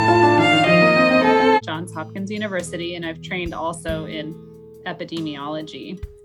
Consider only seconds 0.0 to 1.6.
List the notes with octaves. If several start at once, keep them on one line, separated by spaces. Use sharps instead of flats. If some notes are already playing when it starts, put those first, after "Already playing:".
Already playing: A2 A5
F4
D4
D#3 F5
D#3
F3 D#5
A#3
C4
C4
C4 A4
C4